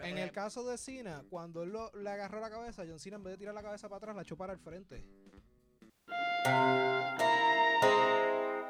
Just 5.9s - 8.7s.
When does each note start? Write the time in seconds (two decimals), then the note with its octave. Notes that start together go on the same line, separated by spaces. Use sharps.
6.11 F5
6.45 C3
7.19 A#3 E4 A#5
7.82 G#3 C4 E4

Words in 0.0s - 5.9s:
vi. En Eh, el caso de Cena, cuando él lo- le agarró la cabeza, John Cena en vez de tirar la cabeza para atrás, la echó para el frente.